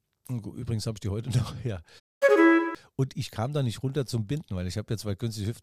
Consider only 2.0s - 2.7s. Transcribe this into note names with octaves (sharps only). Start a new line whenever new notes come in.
C#5
G#4
E4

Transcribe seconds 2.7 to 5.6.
Und ich kam da nicht runter zum Binden, weil ich habe ja zwei günstige Hüften,